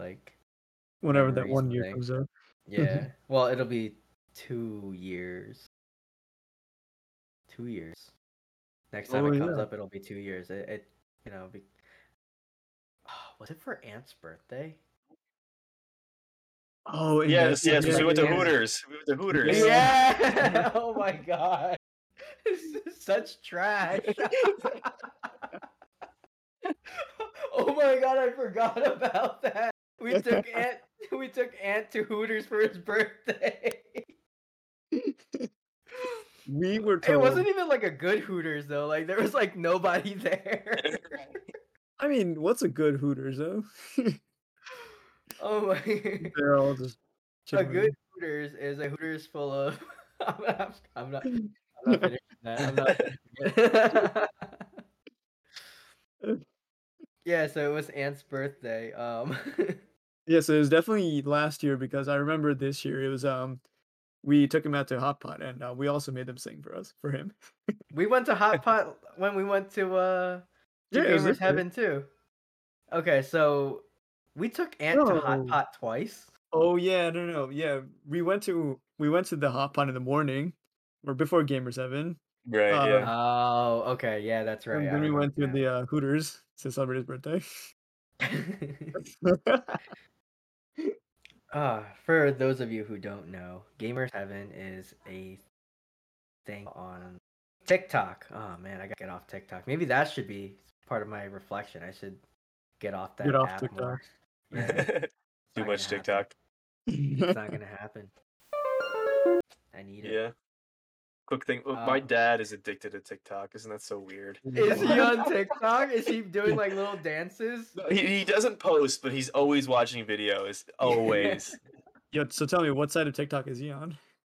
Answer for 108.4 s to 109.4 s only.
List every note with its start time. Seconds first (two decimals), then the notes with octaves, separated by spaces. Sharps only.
108.53 D5
108.65 C5
108.80 F6
108.94 A4
109.06 C#5
109.26 F4